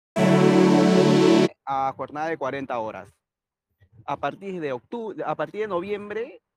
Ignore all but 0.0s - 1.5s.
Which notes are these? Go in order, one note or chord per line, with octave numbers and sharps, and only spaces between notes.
D3 F#3 A3 E4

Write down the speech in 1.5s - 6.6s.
a jornada de 40 horas. A partir de octubre, a partir de noviembre,